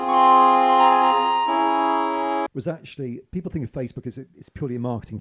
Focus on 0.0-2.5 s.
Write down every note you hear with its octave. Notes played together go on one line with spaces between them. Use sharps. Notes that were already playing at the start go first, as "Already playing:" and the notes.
Already playing: C4 F4 G#4
C#6
C6
C6
A#5
G#5
A#5
C#4 E4 G#4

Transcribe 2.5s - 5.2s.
was actually people think of Facebook as it's purely a marketing